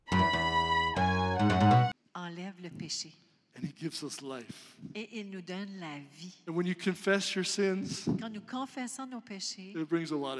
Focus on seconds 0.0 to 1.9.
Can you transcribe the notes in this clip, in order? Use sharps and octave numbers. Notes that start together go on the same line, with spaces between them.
F#2 B5
E2
E2
F#2 G#5
G#2 F#5
F#2
G#2
B2